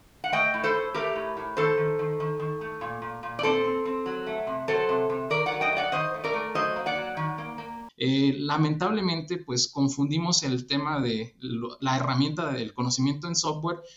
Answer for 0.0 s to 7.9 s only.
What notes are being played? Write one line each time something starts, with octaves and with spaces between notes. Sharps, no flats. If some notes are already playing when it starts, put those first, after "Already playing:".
F#5
A3 D#5 G5
A2
A4 C5
A2
A3 G4 A#4
A2
A2
D#3 A4 C5
D#3
D#3
D#3
D#3
A3
A#2
A#2
A#2
D5
C4 A4 C5
C4
C4
F#3
A3
C3
F#3 A4 C5
C3
C3
D#3 A#4 D5
D5 F#5
F#3
D#5 G5
A3
D5 F#5
D#3 C5 D#5
A3
A#4 D5
A3
F#3 C5 D#5
A#3
D5 F#5
F#3
D#3
A#3
A#3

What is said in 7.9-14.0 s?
Eh, lamentablemente, pues confundimos el tema de la herramienta del conocimiento en software